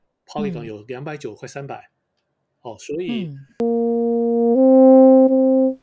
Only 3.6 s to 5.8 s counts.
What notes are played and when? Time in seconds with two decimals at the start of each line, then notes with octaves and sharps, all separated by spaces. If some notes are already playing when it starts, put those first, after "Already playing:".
Already playing: A#3
4.56 C4
5.29 C4